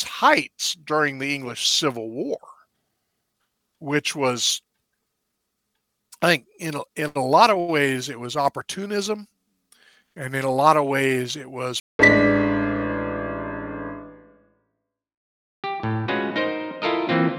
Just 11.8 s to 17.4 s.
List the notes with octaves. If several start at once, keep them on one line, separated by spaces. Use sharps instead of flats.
A1 G#3 D4 B6
G4
A2
G#3 C#4 F4 F#4 B4
D#4 A#4 C5
E4 F4 A4 A#4 D#5
E3 A#3 C4 F4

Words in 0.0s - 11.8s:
heights during the English Civil War, which was, I think, in a, in a lot of ways, it was opportunism, and in a lot of ways, it was